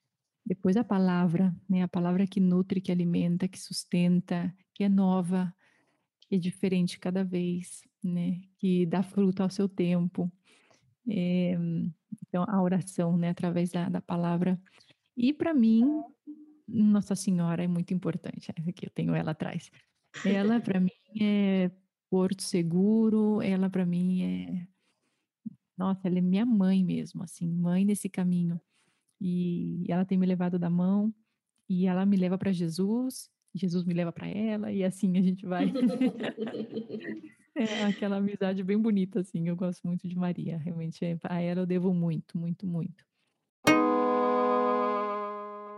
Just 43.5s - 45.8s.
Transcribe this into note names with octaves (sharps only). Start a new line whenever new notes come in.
G#3 B3 D#4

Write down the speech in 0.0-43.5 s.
Depois a palavra, né? A palavra que nutre, que alimenta, que sustenta, que é nova, que é diferente cada vez, né? Que dá fruto ao seu tempo. É, então, a oração, né, através da, da palavra. E para mim, Nossa Senhora é muito importante. Aqui eu tenho ela atrás. Ela, para mim, é porto seguro, ela, para mim, é. Nossa, ela é minha mãe mesmo, assim, mãe nesse caminho. E ela tem me levado da mão, e ela me leva para Jesus, Jesus me leva para ela, e assim a gente vai. É aquela amizade bem bonita, assim. Eu gosto muito de Maria. Realmente, é, a ela eu devo muito, muito, muito.